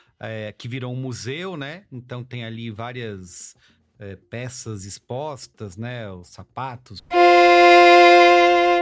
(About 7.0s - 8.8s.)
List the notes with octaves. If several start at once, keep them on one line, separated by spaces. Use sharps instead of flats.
F4 C5